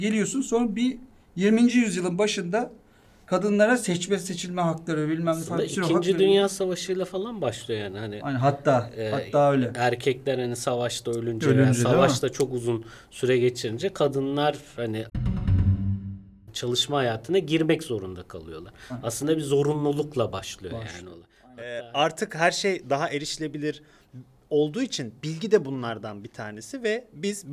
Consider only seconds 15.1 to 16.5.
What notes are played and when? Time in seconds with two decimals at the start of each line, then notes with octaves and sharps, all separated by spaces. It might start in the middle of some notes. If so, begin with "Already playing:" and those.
15.15 B2
15.26 F#3
15.37 D3
15.47 F#2
15.58 G2